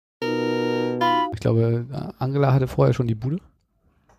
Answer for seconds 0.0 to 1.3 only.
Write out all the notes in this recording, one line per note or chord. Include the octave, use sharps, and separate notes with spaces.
B2 D#4 F4 A#4
D#4 F4 F#4 F5 B5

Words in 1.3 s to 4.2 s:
Ich glaube, Angela hatte vorher schon die Bude.